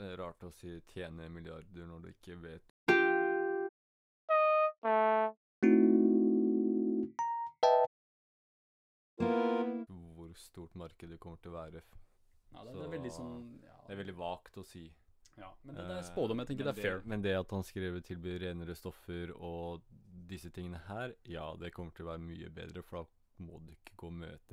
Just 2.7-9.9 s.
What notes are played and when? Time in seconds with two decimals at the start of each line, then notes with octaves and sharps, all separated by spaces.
2.88 F4 G4
4.30 D#5
4.85 A3
5.63 A3 C4 D#4 E4 F#4
7.19 A#5
7.63 B4 D#5 E5 G5 A5
9.20 A#3 B3 E4 F4 A#4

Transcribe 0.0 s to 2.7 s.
eh, rart å si tjene milliarder når du ikke vet